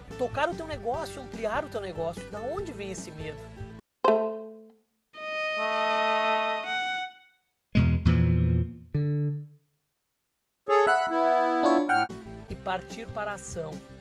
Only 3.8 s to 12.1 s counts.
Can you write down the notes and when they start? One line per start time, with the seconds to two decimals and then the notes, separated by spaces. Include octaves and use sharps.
4.04 A3 C5
5.20 D#5
5.58 A3
6.66 F#5
7.75 E2 B2 G#3
8.05 E2 A#2 E3 F3
8.94 D3
10.69 G#4 A4 C#5
10.87 E5 F#5 B5 F#6
11.10 B3 E4
11.63 D4 F4 C#5
11.89 A2 F#5 G5 F6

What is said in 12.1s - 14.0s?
e partir para a ação.